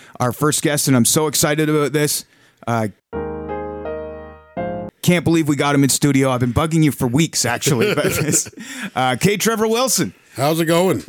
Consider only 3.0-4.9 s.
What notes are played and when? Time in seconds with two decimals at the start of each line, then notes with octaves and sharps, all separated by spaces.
3.13 D#2 D#3 G#3 D#4 A#4
3.49 G#4 C5
3.85 A#4 D#5
4.57 A#1 G#2 F3 G#3 C5 F5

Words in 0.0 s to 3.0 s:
Our first guest, and I'm so excited about this. Uh,